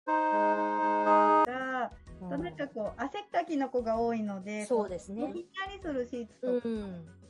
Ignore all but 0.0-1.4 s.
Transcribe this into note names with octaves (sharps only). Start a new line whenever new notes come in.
D#4 C5
G#3
D#4
G#3
D#4 G#4